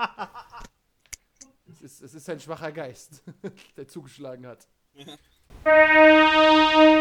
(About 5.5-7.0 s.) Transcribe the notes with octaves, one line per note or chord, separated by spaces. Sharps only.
D#4